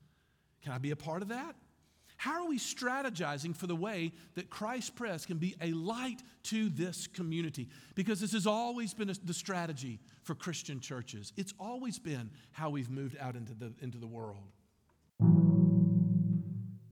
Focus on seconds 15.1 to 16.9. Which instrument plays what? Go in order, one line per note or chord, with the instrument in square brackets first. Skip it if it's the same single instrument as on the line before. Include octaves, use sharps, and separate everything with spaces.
[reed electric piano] A2 E3 F#3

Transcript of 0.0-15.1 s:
can I be a part of that? How are we strategizing for the way that Christ Pres can be a light to this community? Because this has always been the strategy for Christian churches. It's always been how we've moved out into the, into the world.